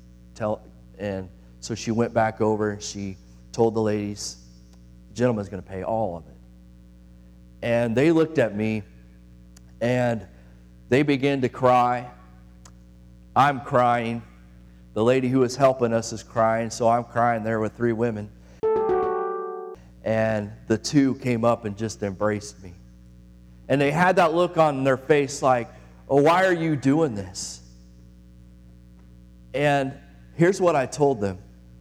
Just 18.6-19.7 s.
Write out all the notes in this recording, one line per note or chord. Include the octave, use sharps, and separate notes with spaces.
A4
G4
F#4
G4